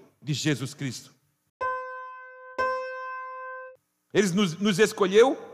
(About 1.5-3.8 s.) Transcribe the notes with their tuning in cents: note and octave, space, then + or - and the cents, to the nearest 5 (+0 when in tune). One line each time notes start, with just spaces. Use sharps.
C5 -40
C5 -25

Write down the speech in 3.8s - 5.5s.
Ele nos, nos escolheu